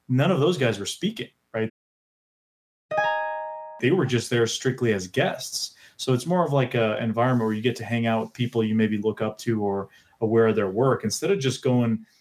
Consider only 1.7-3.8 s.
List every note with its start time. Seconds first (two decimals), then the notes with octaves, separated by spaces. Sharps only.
2.91 D#5
2.97 G#5
3.04 A#5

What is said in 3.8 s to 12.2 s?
They were just there strictly as guests. So it's more of like an environment where you get to hang out with people you maybe look up to or aware of their work instead of just going